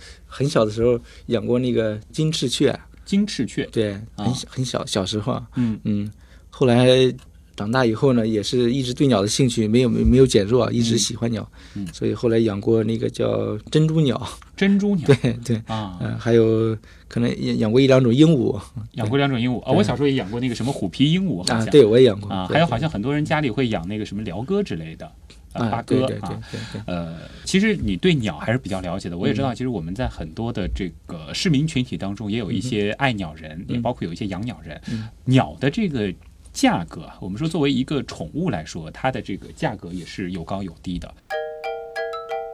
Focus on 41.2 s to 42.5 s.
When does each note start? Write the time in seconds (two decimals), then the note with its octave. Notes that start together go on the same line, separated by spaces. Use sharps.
41.30 A#4 D#5 G5 G#6
41.64 A#4 E5 G5
41.96 A#4 E5 G5 G#6
42.13 E6
42.29 A#4 E5 G5